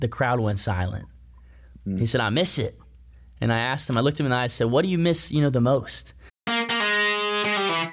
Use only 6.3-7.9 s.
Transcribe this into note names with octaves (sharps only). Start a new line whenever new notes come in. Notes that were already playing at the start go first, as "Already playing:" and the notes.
A#3
A#3
G#3
G#3
G3
E3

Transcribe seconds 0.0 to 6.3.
the crowd went silent mm. he said i miss it and I asked him, I looked him in the eye, I said, What do you miss, you know, the most?